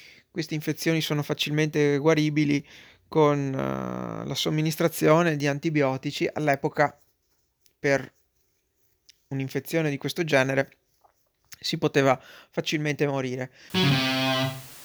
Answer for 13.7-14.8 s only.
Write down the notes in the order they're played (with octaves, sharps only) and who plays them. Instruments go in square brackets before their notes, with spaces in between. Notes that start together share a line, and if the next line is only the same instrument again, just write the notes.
[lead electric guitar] F#3
C#3
C3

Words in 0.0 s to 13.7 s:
queste infezioni sono facilmente guaribili con uh, la somministrazione di antibiotici, all'epoca per un'infezione di questo genere si poteva facilmente morire.